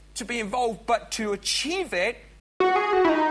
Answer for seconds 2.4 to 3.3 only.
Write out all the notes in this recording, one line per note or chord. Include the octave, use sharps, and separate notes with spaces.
F#4
G#4
F#4
E4
D#4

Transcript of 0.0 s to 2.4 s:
to be involved, but to achieve it,